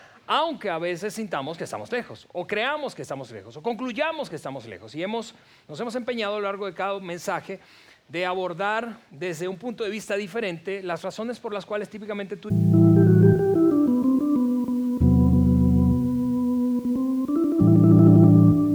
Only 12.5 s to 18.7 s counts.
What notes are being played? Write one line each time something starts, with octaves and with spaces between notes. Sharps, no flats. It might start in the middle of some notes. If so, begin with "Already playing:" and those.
Already playing: A2 E3 G3
E4
G4
F#4
G4
G4
E4
D4
B3
C4
D4
B3
B3
E2 C3 F#3 B3
B3
B3
C4
D4
E4
D4
E4
A2 E3 G3 D4
E4
D4
E4
D4
E4
D4
E4
D4